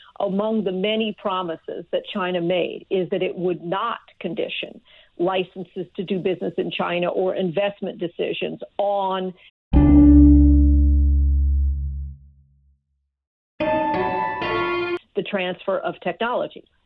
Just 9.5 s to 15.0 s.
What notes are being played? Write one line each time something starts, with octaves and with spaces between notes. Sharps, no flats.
C#2 D4
C#4 D#4 A5
F#3 C#5 A5 B5
F4 A4 E5 A5 C#6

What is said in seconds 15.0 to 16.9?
the transfer of technology.